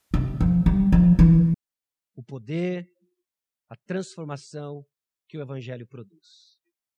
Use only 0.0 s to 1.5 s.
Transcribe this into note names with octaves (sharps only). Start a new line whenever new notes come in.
C3
F3
G3
F3
E3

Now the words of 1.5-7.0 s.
o poder, a transformação que o Evangelho produz.